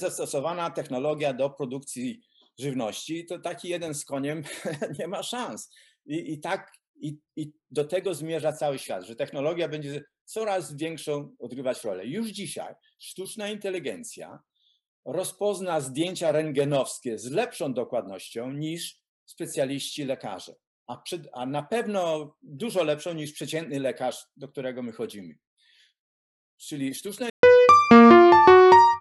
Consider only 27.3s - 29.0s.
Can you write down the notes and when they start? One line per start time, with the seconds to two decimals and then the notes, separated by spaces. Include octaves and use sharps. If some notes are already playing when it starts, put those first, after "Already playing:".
27.43 B4
27.69 D6
27.91 A#3
28.11 F4
28.32 A5
28.47 F#4
28.72 A#5